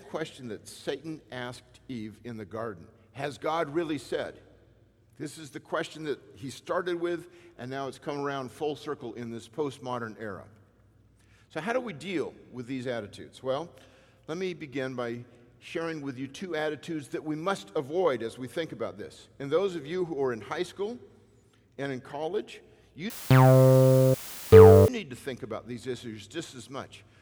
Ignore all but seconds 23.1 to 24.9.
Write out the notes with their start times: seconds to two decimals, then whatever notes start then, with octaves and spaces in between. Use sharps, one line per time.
23.31 C3
24.52 G2 A4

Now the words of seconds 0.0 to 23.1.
question that Satan asked Eve in the garden. Has God really said? This is the question that he started with, and now it's come around full circle in this postmodern era. So, how do we deal with these attitudes? Well, let me begin by sharing with you two attitudes that we must avoid as we think about this. And those of you who are in high school and in college, you